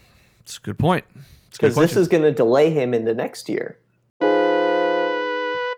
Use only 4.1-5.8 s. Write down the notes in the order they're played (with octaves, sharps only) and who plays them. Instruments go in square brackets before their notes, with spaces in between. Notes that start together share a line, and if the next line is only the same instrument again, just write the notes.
[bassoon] F3 [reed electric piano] D#4 G#4 [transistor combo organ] B4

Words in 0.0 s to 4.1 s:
It's a good point. It's a good Because this is going to delay him into next year.